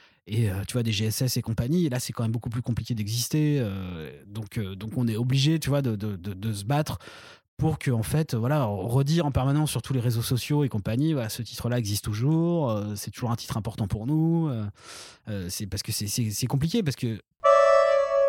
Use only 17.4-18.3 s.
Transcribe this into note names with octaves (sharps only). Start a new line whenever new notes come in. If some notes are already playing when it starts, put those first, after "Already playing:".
C#5 D5 E5